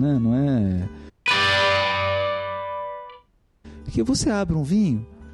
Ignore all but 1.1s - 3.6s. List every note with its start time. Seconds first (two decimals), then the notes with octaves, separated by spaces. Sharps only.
1.28 B4 D5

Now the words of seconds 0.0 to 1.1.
né? Não é.